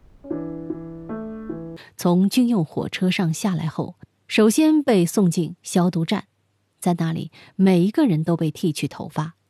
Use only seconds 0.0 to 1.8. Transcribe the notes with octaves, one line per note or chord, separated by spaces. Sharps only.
C#4
E3 D4
E3
A3
E3